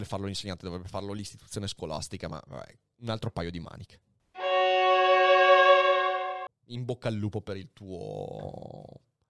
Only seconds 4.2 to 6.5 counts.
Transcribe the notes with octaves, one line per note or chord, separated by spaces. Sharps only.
F#4 C#5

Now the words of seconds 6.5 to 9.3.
In bocca al lupo per il tuo